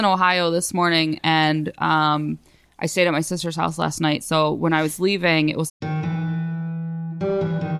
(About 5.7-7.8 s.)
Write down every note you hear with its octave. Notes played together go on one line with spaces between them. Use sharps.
D#3
E3
G3
E3
D#3